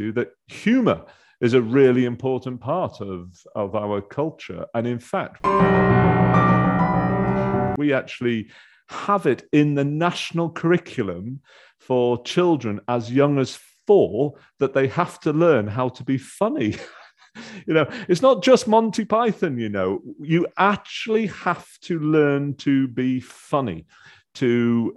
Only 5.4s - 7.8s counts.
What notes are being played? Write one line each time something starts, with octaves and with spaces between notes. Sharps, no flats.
G3 C6
B1
B1
B2
B1
B1
B1 D6
B1
B1
B1 B5
B1
G3
C2
G3
B2